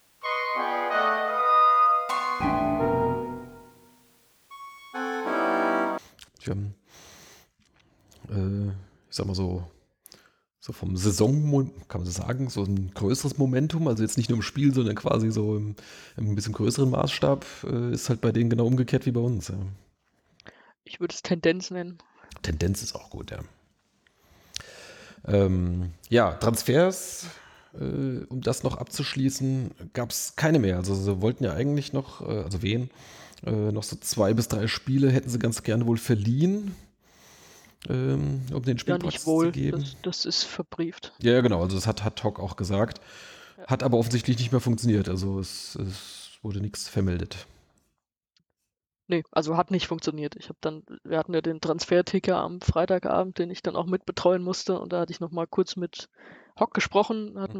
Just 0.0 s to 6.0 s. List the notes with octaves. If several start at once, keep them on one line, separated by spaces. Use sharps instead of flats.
B4 D#5 C6 C#6
B3 F4 G#4 D5 G5
A3 D5 D#5 F#5
B4 D#5 F5 D#6
B3 C6 C#6
D#1 A1 D4 E5 G5 G#5
F1 B2 A#4
C#6
C4 A4 F#5 G#5
G3 B3 C#4 D#4 E4